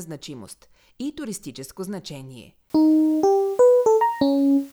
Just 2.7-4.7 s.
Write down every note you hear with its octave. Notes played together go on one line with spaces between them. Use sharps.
D#4
G4
B4
A4
A#5
C#4